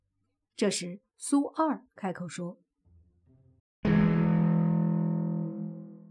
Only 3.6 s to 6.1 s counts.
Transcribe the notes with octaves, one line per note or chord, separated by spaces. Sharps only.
E3 G#3